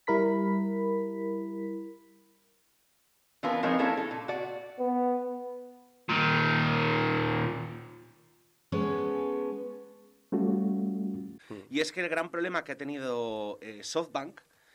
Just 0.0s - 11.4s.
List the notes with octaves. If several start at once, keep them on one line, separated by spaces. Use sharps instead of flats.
G3 E4 A#4 B5 B6
E3 B3 D4 F4 A#4 B4
F3 G#3 C4 D#4 A#4 C#5
A#3 C#4 D4 E4 A4 C#5
A4
A#2
F#4 D5
B3
A#2 D#3
G#3 B3 C#4 A4
G3 A3 C#4 F4 F#4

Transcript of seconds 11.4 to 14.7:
Hmm. Y es que el gran problema que ha tenido eh, SoftBank